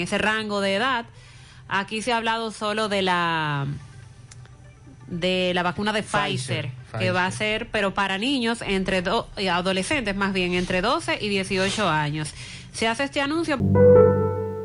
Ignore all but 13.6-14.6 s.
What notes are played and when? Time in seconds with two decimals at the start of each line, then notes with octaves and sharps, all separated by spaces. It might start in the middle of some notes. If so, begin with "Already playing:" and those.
Already playing: G2 D3 F#3
13.75 B4
13.95 A4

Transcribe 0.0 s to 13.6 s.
ese rango de edad. Aquí se ha hablado solo de la de la vacuna de Pfizer, Pfizer, que va a ser, pero para niños, entre do- adolescentes más bien, entre 12 y 18 años. Se hace este anuncio,